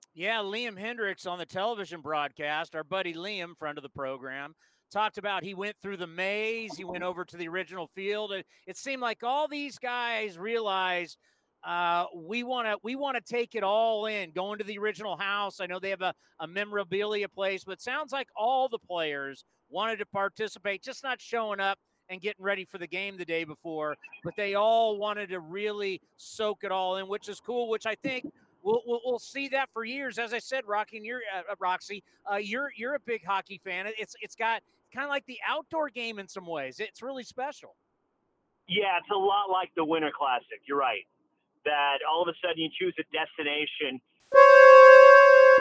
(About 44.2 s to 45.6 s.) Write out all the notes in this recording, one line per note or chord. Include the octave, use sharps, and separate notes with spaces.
C5 C#5